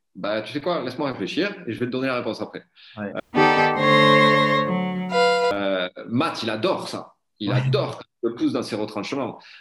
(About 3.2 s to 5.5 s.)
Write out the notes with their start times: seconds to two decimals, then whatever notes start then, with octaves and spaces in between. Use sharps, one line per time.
3.35 D#3 B3 D#4 G4 A4 D5
3.77 D3 A3 C5 C#5 C6 A#6
4.66 F#3
5.11 B4 F5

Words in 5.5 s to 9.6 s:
Matt, il adore ça. Il adore le pousse dans ses retranchements.